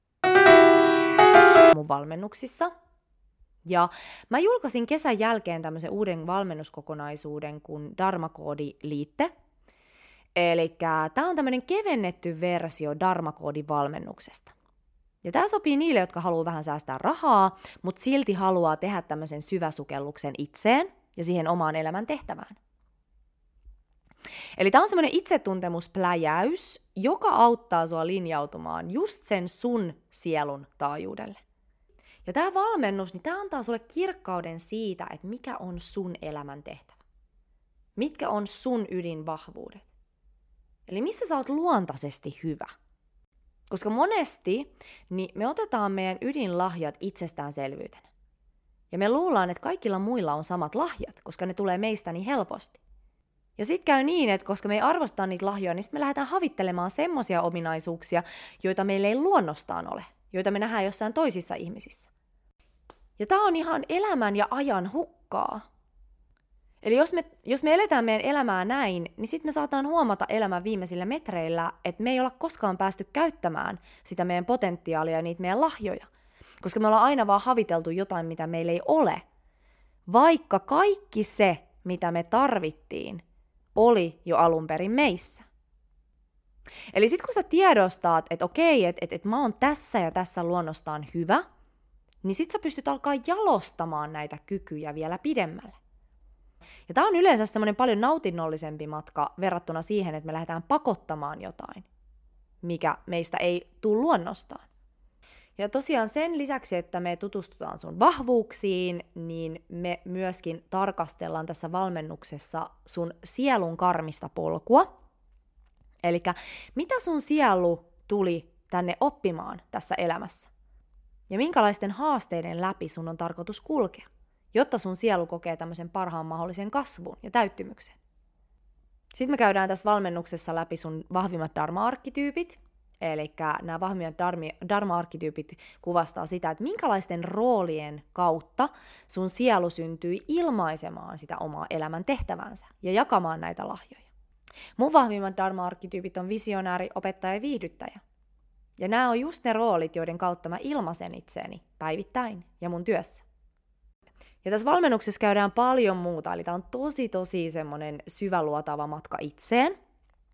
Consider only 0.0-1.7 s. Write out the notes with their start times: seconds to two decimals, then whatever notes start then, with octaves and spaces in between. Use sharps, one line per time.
0.24 F#4
0.35 G4
0.46 E4 F#4
1.18 F#4 G#4
1.34 F4 G4
1.55 E4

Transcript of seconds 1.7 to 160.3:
mun valmennuksissa. Ja mä julkaisin kesän jälkeen tämmöisen uuden valmennuskokonaisuuden kuin Darmakoodi liitte. Eli tämä on tämmöinen kevennetty versio Darmakoodin valmennuksesta. Ja tämä sopii niille, jotka haluaa vähän säästää rahaa, mutta silti haluaa tehdä tämmöisen syväsukelluksen itseen ja siihen omaan elämän tehtävään. Eli tämä on semmoinen itsetuntemuspläjäys, joka auttaa sua linjautumaan just sen sun sielun taajuudelle. Ja tämä valmennus, niin tämä antaa sulle kirkkauden siitä, että mikä on sun elämän tehtävä. mitkä on sun ydinvahvuudet. Eli missä sä oot luontaisesti hyvä. Koska monesti niin me otetaan meidän ydinlahjat itsestäänselvyytenä. Ja me luullaan, että kaikilla muilla on samat lahjat, koska ne tulee meistä niin helposti. Ja sitten käy niin, että koska me ei arvosta niitä lahjoja, niin sitten me lähdetään havittelemaan semmoisia ominaisuuksia, joita meillä ei luonnostaan ole, joita me nähdään jossain toisissa ihmisissä. Ja tämä on ihan elämän ja ajan hukkaa. Eli jos me, jos me eletään meidän elämää näin, niin sitten me saataan huomata elämän viimeisillä metreillä, että me ei olla koskaan päästy käyttämään sitä meidän potentiaalia ja niitä meidän lahjoja. Koska me ollaan aina vaan haviteltu jotain, mitä meillä ei ole. Vaikka kaikki se, mitä me tarvittiin, oli jo alun perin meissä. Eli sitten kun sä tiedostat, että okei, että et, et mä oon tässä ja tässä luonnostaan hyvä, niin sit sä pystyt alkaa jalostamaan näitä kykyjä vielä pidemmälle. Ja tämä on yleensä semmoinen paljon nautinnollisempi matka verrattuna siihen, että me lähdetään pakottamaan jotain, mikä meistä ei tule luonnostaan. Ja tosiaan sen lisäksi, että me tutustutaan sun vahvuuksiin, niin me myöskin tarkastellaan tässä valmennuksessa sun sielun karmista polkua. Eli mitä sun sielu tuli tänne oppimaan tässä elämässä? Ja minkälaisten haasteiden läpi sun on tarkoitus kulkea, jotta sun sielu kokee tämmöisen parhaan mahdollisen kasvun ja täyttymyksen. Sitten me käydään tässä valmennuksessa läpi sun vahvimmat dharma-arkkityypit, Eli nämä vahvimmat dharma-arkkityypit kuvastaa sitä, että minkälaisten roolien kautta sun sielu syntyi ilmaisemaan sitä omaa elämän tehtävänsä ja jakamaan näitä lahjoja. Mun vahvimmat dharma-arkkityypit on visionääri, opettaja ja viihdyttäjä. Ja nämä on just ne roolit, joiden kautta mä ilmaisen itseäni päivittäin ja mun työssä. Ja tässä valmennuksessa käydään paljon muuta, eli tämä on tosi tosi semmoinen syväluotava matka itseen.